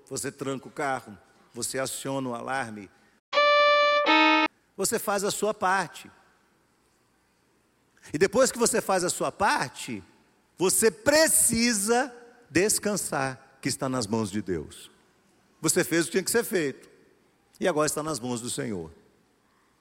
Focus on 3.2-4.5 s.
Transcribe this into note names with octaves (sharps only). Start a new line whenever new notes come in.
D5
D#4 A4